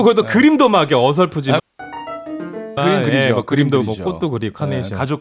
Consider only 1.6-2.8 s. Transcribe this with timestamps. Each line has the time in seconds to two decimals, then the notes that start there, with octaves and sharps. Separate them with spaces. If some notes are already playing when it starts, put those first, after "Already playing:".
1.79 F#5
1.93 A#5
2.07 E5
2.26 D#4
2.40 F3
2.53 A3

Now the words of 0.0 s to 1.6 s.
그것도 예. 그림도 막 어설프지만